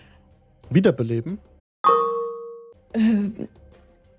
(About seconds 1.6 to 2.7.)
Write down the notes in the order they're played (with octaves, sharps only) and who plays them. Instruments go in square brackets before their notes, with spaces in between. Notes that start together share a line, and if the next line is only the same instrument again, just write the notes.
[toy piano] A#4 C#6 D#6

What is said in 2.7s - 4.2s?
Äh,